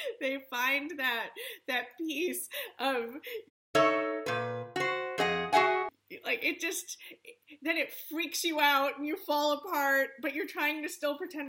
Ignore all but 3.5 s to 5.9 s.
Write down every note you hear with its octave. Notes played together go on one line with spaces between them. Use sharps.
D#4 A4 C#5 E5
A#2 B4
F#4 C5
F2 G#4 D#5 F#5
F#4 G#4 E5 F#5 G#5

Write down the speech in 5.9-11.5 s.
like it just then it freaks you out and you fall apart but you're trying to still pretend